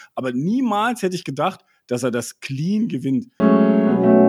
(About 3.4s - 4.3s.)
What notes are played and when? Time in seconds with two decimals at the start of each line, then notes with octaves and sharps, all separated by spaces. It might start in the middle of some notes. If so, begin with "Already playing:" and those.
Already playing: F#3 G#3 A3 C#4
3.87 B2 F#3 B3 C#4 F#4
4.03 A3